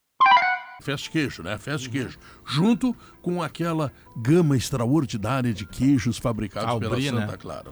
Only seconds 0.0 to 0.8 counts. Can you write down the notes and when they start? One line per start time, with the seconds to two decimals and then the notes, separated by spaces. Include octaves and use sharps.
0.20 C6
0.26 G5
0.31 B5
0.37 F5
0.42 F#5